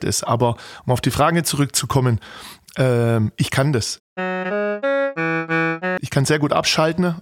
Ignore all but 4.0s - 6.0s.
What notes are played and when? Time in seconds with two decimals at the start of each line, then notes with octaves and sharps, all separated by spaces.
4.17 F#3
4.44 F#3
4.50 G#3
4.83 C#4
5.17 E3
5.49 E3
5.82 F#3